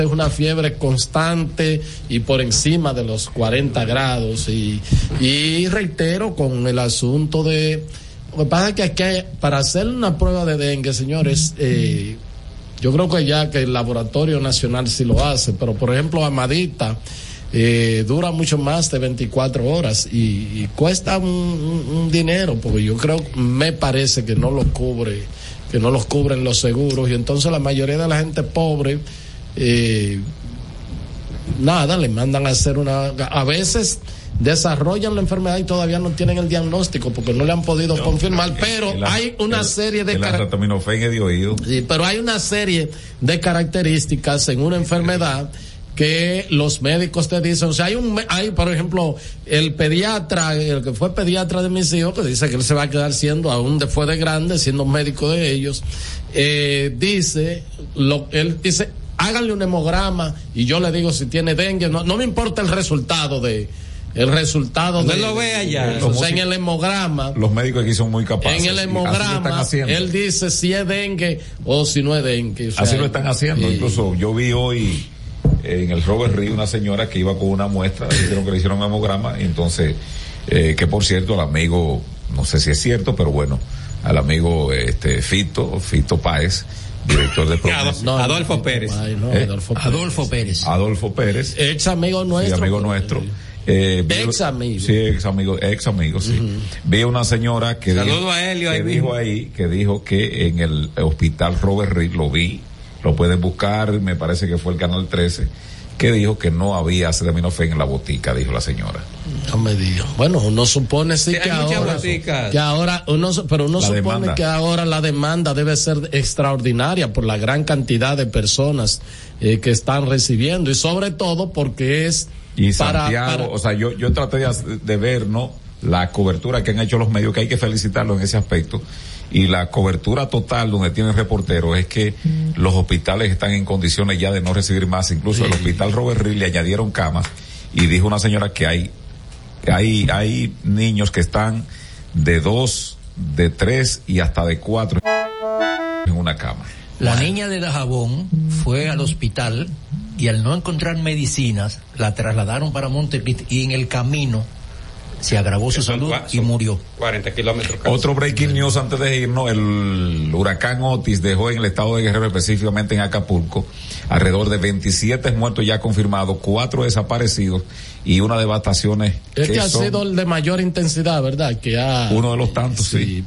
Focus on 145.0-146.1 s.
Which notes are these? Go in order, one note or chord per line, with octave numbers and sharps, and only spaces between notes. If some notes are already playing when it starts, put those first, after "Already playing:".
A3 G#5 B5
A4
A3
E4 F#5 A5
E4